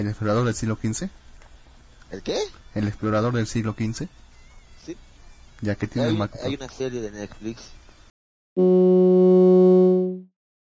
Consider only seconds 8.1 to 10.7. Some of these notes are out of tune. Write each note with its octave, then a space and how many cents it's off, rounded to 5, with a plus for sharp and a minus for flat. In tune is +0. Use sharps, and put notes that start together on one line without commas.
F#3 -15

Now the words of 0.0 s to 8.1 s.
¿El explorador del siglo XV? ¿El qué? ¿El explorador del siglo XV? Sí. Ya que tiene hay, Marco hay una serie de Netflix